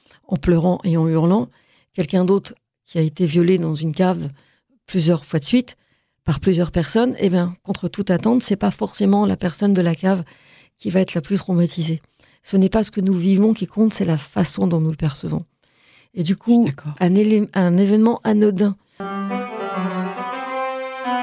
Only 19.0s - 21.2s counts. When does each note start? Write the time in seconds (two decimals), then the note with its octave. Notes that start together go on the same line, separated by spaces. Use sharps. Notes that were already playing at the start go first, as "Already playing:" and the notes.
Already playing: G3
19.30 B3
19.50 A3
19.59 G3
19.74 F#3
19.83 G3
19.88 F#3
20.03 G3
20.17 B3
20.32 C4
20.47 C4
21.05 B3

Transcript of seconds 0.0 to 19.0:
en pleurant et en hurlant, quelqu'un d'autre qui a été violé dans une cave plusieurs fois de suite par plusieurs personnes, eh bien, contre toute attente, c'est pas forcément la personne de la cave qui va être la plus traumatisée. Ce n'est pas ce que nous vivons qui compte, c'est la façon dont nous le percevons. Et du coup, un, un événement anodin